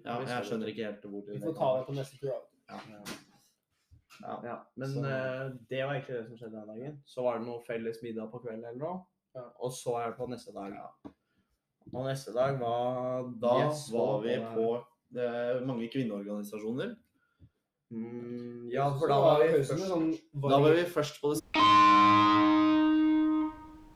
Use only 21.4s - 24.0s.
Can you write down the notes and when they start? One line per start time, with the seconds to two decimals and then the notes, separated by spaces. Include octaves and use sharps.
21.55 D#4 C6